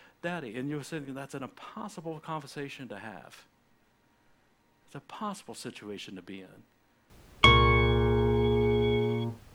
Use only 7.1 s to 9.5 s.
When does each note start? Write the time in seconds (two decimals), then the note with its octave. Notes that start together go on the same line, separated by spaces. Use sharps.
7.44 C2 A#2 G#4 C#6